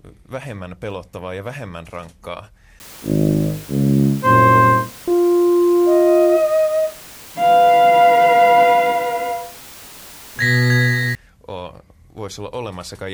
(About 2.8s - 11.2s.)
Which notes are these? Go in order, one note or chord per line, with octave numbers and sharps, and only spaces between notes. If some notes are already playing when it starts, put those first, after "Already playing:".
G#1
C#2
C2 F#2 A#2 C5
F4
D#5
B4 F5
B2 G#6 A#6 B6
G#6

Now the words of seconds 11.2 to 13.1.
ole, voisi olla olemassakaan.